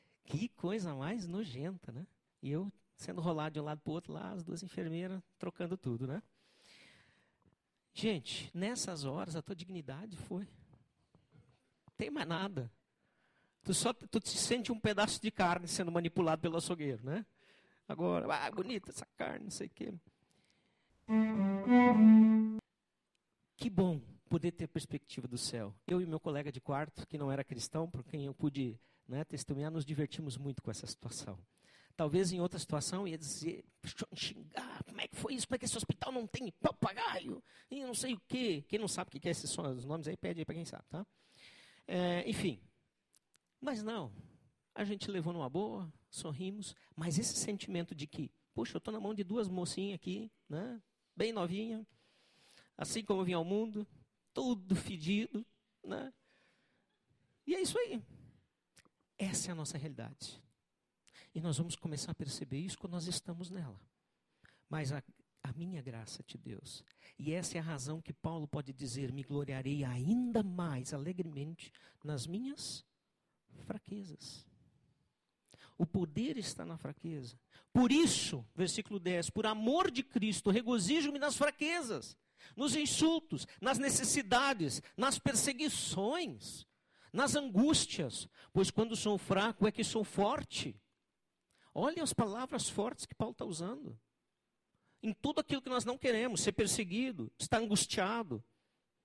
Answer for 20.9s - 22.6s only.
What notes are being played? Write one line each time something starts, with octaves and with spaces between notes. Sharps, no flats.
A3
G3
B3
A3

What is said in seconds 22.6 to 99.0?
Que bom poder ter perspectiva do céu. Eu e meu colega de quarto, que não era cristão, por quem eu pude né, testemunhar, nos divertimos muito com essa situação. Talvez em outra situação ia dizer, xingar, como é que foi isso? Como é que esse hospital não tem papagaio? E não sei o quê. Quem não sabe o que é esses nomes aí, pede aí para quem sabe, tá? É, enfim. Mas não. A gente levou numa boa, sorrimos, mas esse sentimento de que, puxa, eu estou na mão de duas mocinhas aqui, né? Bem novinha, assim como eu vim ao mundo, tudo fedido, né? E é isso aí. Essa é a nossa realidade. E nós vamos começar a perceber isso quando nós estamos nela. Mas a, a minha graça de Deus. E essa é a razão que Paulo pode dizer: me gloriarei ainda mais alegremente nas minhas fraquezas. O poder está na fraqueza. Por isso, versículo 10, por amor de Cristo, regozijo-me nas fraquezas, nos insultos, nas necessidades, nas perseguições, nas angústias, pois quando sou fraco é que sou forte. Olhem as palavras fortes que Paulo está usando. Em tudo aquilo que nós não queremos, ser perseguido, estar angustiado,